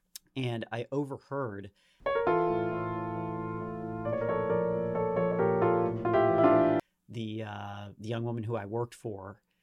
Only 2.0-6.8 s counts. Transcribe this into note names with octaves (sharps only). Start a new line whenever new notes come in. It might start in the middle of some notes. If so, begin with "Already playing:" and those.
C#5
A#4
E3 F4 A4
A2
A2
A2
E3
A2
A2
A2
A#2 D5
C#5
A#4
F3 A4 C#5
F3 A#4 D5
A#2
F3 A4 C#5
F3 A4 C#5
C#5
A#2 G4 A#4
A#2 F4 A4
A2
A2 F4
E4 G4
E3
E4
D4 F4
E3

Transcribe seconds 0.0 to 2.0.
And I overheard